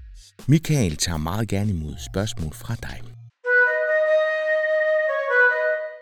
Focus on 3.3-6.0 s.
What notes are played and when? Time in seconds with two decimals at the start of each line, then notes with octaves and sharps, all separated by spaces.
3.44 B4
3.65 D#5
3.86 D#5
4.05 D#5
5.07 C#5
5.29 B4
5.49 D#5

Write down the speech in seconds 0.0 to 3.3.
Michael tager meget gerne imod spørgsmål fra dig.